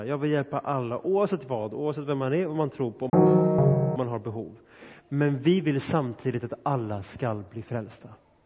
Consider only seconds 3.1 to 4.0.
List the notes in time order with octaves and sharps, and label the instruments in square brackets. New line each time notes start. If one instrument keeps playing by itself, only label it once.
[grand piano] D#3 F#3 [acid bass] F3
[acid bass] C#3